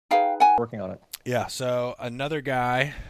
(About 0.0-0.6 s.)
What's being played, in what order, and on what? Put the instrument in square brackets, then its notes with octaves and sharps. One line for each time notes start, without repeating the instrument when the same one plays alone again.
[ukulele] D#4 G#4 B4 F5 G5
F#5 G#5